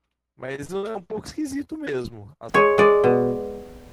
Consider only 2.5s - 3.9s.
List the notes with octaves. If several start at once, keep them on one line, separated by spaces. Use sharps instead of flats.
G#3 C#5
G#3 D5
B2